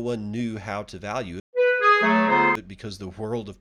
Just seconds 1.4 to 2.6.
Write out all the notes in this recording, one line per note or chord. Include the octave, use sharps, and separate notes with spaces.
B4
G#4
F#3 A3
D3 B3 D#4 F4 G#4 C5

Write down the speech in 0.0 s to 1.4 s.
one knew how to value